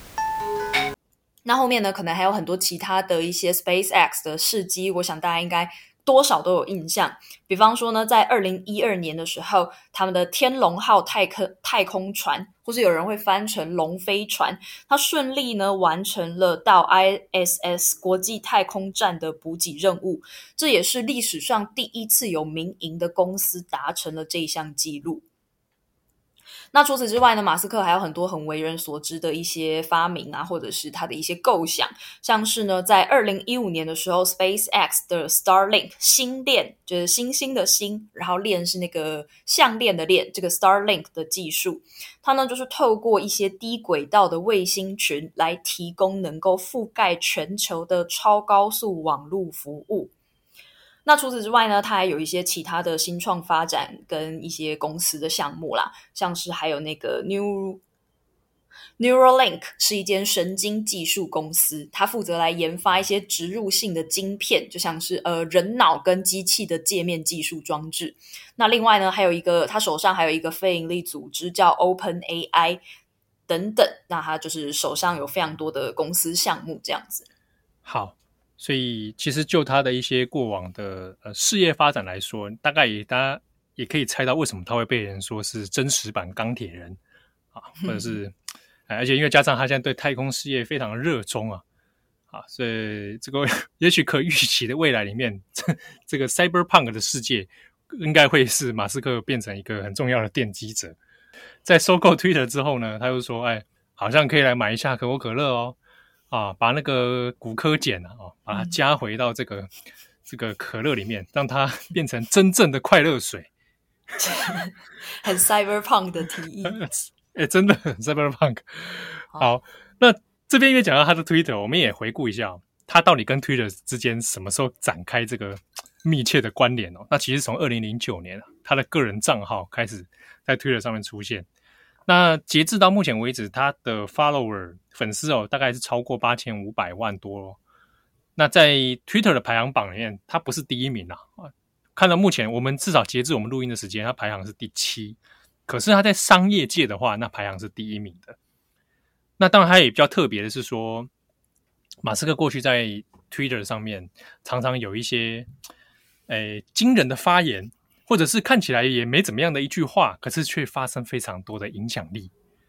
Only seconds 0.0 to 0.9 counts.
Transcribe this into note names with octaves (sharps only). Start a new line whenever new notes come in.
A5
G#3
G#4 B4
C#3 G#3 F#5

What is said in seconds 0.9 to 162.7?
那后面呢，可能还有很多其他的一些 SpaceX 的事迹，我想大家应该 多少都有印象。比方说呢，在二零一二年的时候，他们的天龙号太空太空船，或是有人会翻成龙飞船，它顺利呢完成了到 ISS 国际太空站的补给任务，这也是历史上第一次有民营的公司达成了这一项纪录。那除此之外呢，马斯克还有很多很为人所知的一些发明啊，或者是他的一些构想，像是呢，在二零一五年的时候，SpaceX 的 Starlink 星链就是星星的星，然后链是那个项链的链，这个 Starlink 的技术，它呢就是透过一些低轨道的卫星群来提供能够覆盖全球的超高速网络服务。那除此之外呢，它还有一些其他的新创发展跟一些公司的项目啦，像是还有那个 New Neuralink 是一间神经技术公司，它负责来研发一些植入性的晶片，就像是呃人脑跟机器的界面技术装置。那另外呢，还有一个他手上还有一个非营利组织叫 OpenAI 等等，那他就是手上有非常多的公司项目这样子。好。所以，其实就他的一些过往的呃事业发展来说，大概也大家也可以猜到为什么他会被人说是真实版钢铁人啊，或者是，而且因为加上他现在对太空事业非常热衷啊，啊，所以这个 也许可预期的未来里面，这这个 Cyberpunk 的世界 应该会是马斯克变成一个很重要的奠基者。在收购 Twitter 之后呢，他又说，哎，好像可以来买一下可口可乐哦。啊，把那个骨科碱啊，哦，把它加回到这个、嗯、这个可乐里面，让它 变成真正的快乐水，很 cyberpunk 的提议，哎、欸，真的很 cyberpunk。好，好那 这边因为讲到他的 Twitter，我们也回顾一下，他到底跟 Twitter 之间什么时候展开这个 密切的关联哦？那其实从二零零九年，他的个人账号开始 在 Twitter 上面出现。那截至到目前为止，他的 follower 粉丝哦，大概是超过八千五百万多咯。那在 Twitter 的排行榜里面，他不是第一名啊。看到目前，我们至少截至我们录音的时间，他排行是第七。可是他在商业界的话，那排行是第一名的。那当然，他也比较特别的是说，马斯克过去在 Twitter 上面 常常有一些诶惊人的发言。或者是看起来也没怎么样的一句话，可是却发生非常多的影响力